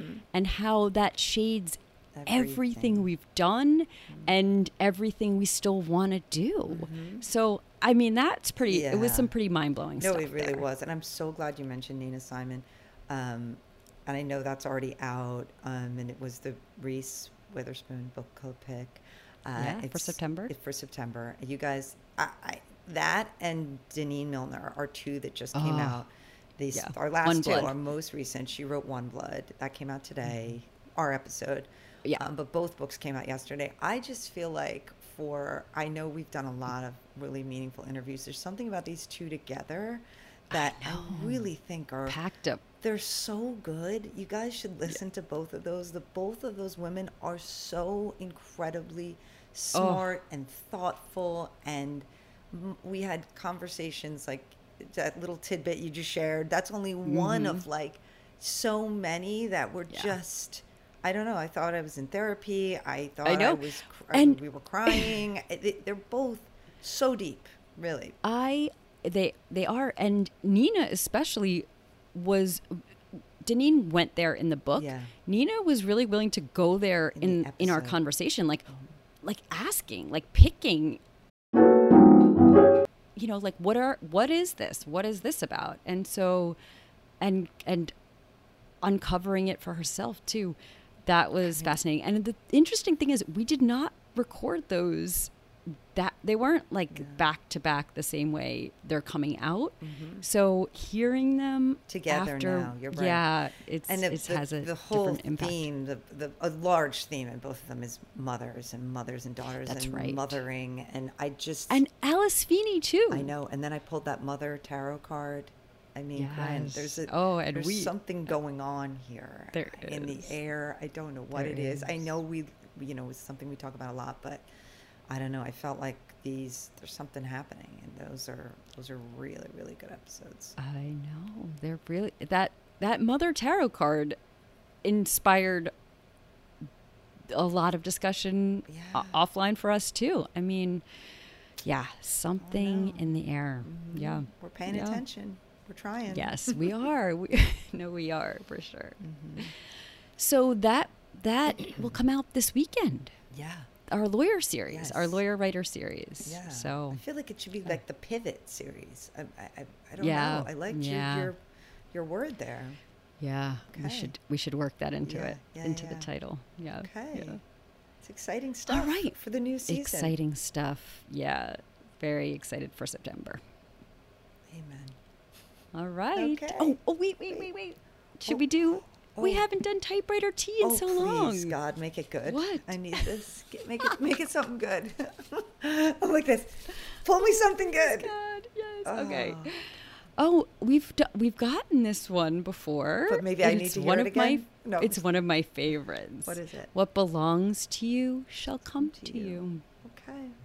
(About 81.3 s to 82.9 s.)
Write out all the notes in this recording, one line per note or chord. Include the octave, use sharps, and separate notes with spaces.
A3 A#3 C#4 F#4 A4 B4
F3 F#3 G#3 B3 C4 D#4
G2 E3 B3
C#4 G4 G#4 C#5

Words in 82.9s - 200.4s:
you know like what are what is this? What is this about? And so and and uncovering it for herself too. That was fascinating. And the interesting thing is we did not record those that they weren't like back to back the same way they're coming out. So hearing them Mm-hmm. Together after, now, you're right. Yeah, it's and the, it the, has a the whole theme, the, the a large theme in both of them is mothers and mothers and daughters That's and right. mothering. And I just And Alice Feeney too. I know. And then I pulled that mother tarot card. I mean, Yes. there's a Oh, and there's we- something going on here There in the air. I don't know what There it is. I know we, you know, it's something we talk about a lot, but I don't know. I felt like these there's something happening, and those are those are really really good episodes. I know they're really that that Mother Tarot card inspired a lot of discussion Yeah. offline for us too. I mean, yeah, something in the air. Yeah, Mhm. we're paying Yeah. attention. We're trying. Yes, we are. We, no, we are for sure. Mm-hmm. So that that will come out this weekend. Yeah. Our lawyer series, our lawyer writer series. Yeah. So I feel like it should be like the pivot series. I, I, I- don't Yeah, know. I like yeah. your, your word there. yeah, we should we should work that into Yeah, it yeah, into the title. Yeah. Okay. It's exciting stuff. All right. For the new season. Exciting stuff. Yeah. Very excited for September. Amen. All right. Okay. Oh, oh, wait, wait, wait, wait. Should we do? We oh. haven't done typewriter tea in oh, so please, long. Please, God, make it good. What? I need this. Get, make it make it something good. I'm like this. Pull me something good. God, yes. Okay. Oh. Oh, we've do- we've gotten this one before. But maybe I need to hear one it of my again? No. it's one of my favorites. What is it? What belongs to you shall come to to, you. you. Okay.